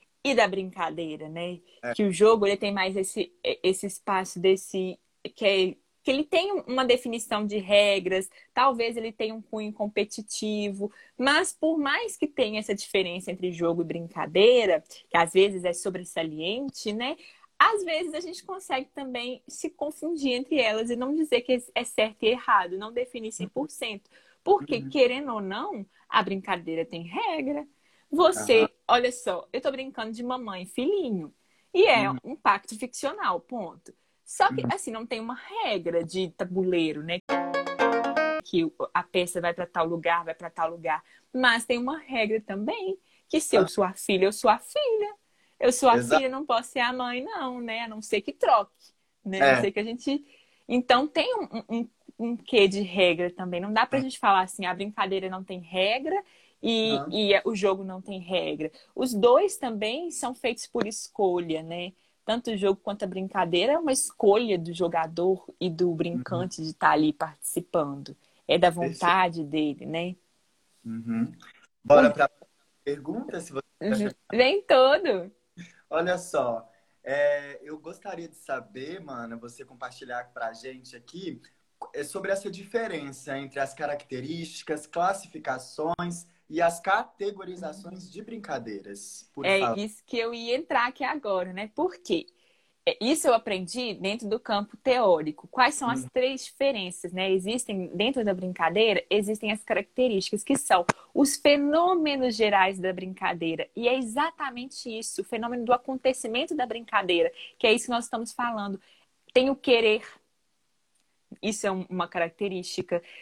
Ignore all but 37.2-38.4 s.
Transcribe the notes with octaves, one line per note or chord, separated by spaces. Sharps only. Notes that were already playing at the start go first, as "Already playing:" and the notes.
F3 A#3 C#4 C#5
C#5
C#5
F3 A#3 C#4 C5
A#4
C#4
D#4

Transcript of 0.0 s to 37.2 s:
e da brincadeira, né? É. Que o jogo ele tem mais esse, esse espaço desse que é que ele tem uma definição de regras, talvez ele tenha um cunho competitivo, mas por mais que tenha essa diferença entre jogo e brincadeira, que às vezes é sobressaliente, né? Às vezes a gente consegue também se confundir entre elas e não dizer que é certo e errado, não definir 100%. Porque, uhum. querendo ou não, a brincadeira tem regra. Você, uhum. olha só, eu tô brincando de mamãe e filhinho. E é uhum. um pacto ficcional, ponto. Só que, uhum. assim, não tem uma regra de tabuleiro, né?